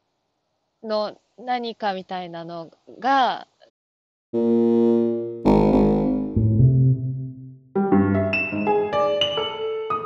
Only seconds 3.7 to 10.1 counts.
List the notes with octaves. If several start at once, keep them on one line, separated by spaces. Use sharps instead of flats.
A#2
G#1
G#1
A2
C3
G3
G2
E5
E7
G#2
G#4
D5
F#7
A4
D#6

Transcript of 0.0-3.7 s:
の何かみたいなのが、